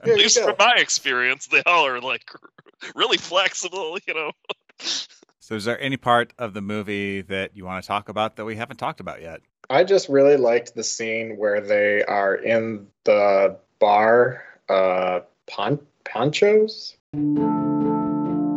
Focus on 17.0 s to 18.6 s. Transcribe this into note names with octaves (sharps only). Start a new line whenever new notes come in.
D3
F3 A3 C4 A4
D3
F3 A3 C4 A4
D3
F3 D4 F4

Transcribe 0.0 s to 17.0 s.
At least from my experience, they all are like really flexible, you know. so, is there any part of the movie that you want to talk about that we haven't talked about yet? I just really liked the scene where they are in the bar, uh, pon- ponchos.